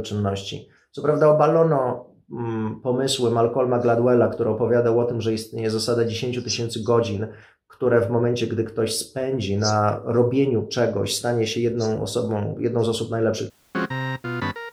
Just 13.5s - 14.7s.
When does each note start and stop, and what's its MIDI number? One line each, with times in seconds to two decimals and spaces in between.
13.75 13.85 53
13.75 13.85 56
13.75 13.85 60
13.75 13.85 61
13.75 13.85 66
13.90 14.16 48
13.90 14.16 82
14.24 14.40 47
14.24 14.40 65
14.42 14.51 43
14.42 14.51 51
14.42 14.51 59
14.42 14.51 61
14.42 14.51 81
14.42 14.51 83
14.56 14.69 70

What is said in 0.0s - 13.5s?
czynności. Co prawda obalono pomysły Malcolma Gladwella, który opowiadał o tym, że istnieje zasada 10 tysięcy godzin, które w momencie, gdy ktoś spędzi na robieniu czegoś, stanie się jedną osobą, jedną z osób najlepszych